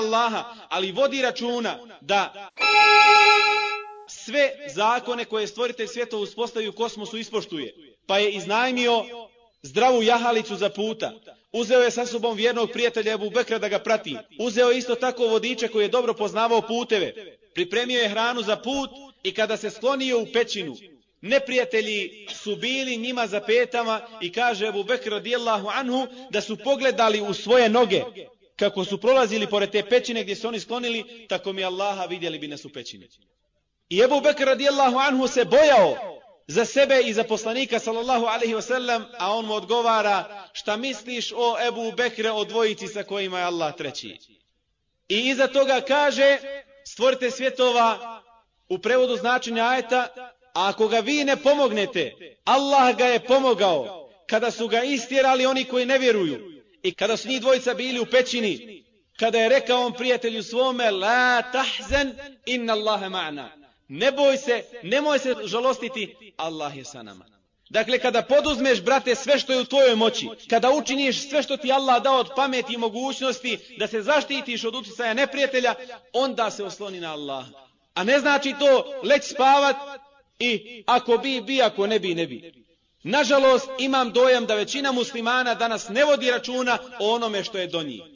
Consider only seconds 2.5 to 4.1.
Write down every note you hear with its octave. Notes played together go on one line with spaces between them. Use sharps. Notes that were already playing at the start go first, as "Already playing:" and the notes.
G#4 G#5 E6 D7